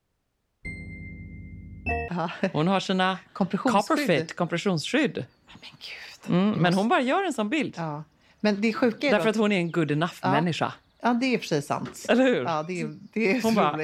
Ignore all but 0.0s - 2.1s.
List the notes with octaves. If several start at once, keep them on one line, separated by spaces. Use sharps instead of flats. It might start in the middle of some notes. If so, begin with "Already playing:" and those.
G#1 E2 G2 C7
D#2 C#4 A#4 F5 E7